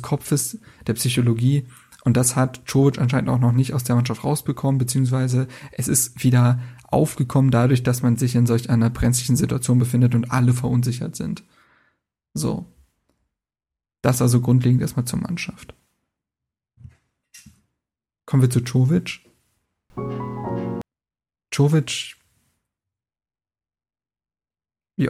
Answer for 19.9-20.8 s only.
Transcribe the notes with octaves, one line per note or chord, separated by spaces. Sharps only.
B2 G#3 C#4 C#6
B5
G#5
A#2 F#3 A#3 C#4 A#5